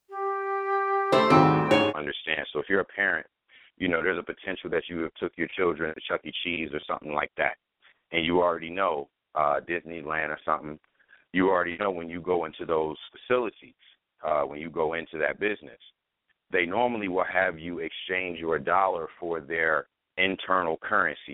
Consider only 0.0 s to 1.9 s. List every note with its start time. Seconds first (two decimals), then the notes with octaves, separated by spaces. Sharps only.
0.09 G4
1.12 A3 E4 C5
1.30 D#2 G#2 G3 C4 F#4
1.71 G#2 C#5 G#5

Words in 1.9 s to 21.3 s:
understand. So if you're a parent, you know, there's a potential that you have took your children to Chuck E. Cheese or something like that. And you already know, uh, Disneyland or something, you already know when you go into those facilities, uh, when you go into that business, they normally will have you exchange your dollar for their internal currency.